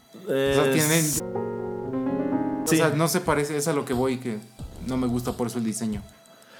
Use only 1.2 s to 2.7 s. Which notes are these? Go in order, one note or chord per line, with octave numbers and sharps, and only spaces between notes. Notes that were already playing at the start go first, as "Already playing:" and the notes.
Already playing: A#2 F#3 A#4 C5
A#2 G#4 A#4
F#3
C3
C4
F3 G#3 C#4
D4
C3 C#4 D#4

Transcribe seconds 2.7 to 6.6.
o sea, no se parece, es a lo que voy, que no me gusta por eso el diseño.